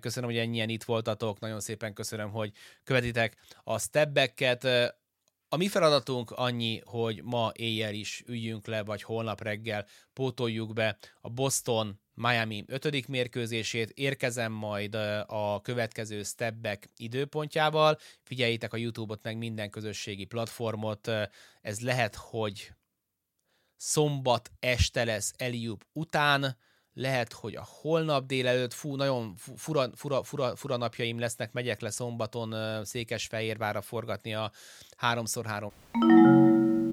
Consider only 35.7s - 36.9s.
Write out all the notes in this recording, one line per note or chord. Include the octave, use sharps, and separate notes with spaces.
A#3
E4
F#3
G#3
C#3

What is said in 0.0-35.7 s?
köszönöm, hogy ennyien itt voltatok, nagyon szépen köszönöm, hogy követitek a stepbacket. A mi feladatunk annyi, hogy ma éjjel is üljünk le, vagy holnap reggel pótoljuk be a Boston Miami ötödik mérkőzését, érkezem majd a következő stepback időpontjával, figyeljétek a YouTube-ot, meg minden közösségi platformot, ez lehet, hogy szombat este lesz Eliup után, lehet, hogy a holnap délelőtt, fú, nagyon fura, fura, fura, fura napjaim lesznek, megyek le szombaton Székesfehérvárra forgatni a 3x3